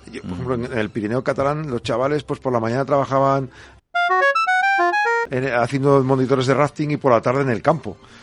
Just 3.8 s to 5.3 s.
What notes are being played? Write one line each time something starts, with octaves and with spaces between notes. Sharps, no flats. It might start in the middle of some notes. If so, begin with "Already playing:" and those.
F5
F#4
C#5
E6
F#5
G5
F4
G#5
A#4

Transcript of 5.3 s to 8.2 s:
haciendo monitores de rafting y por la tarde en el campo.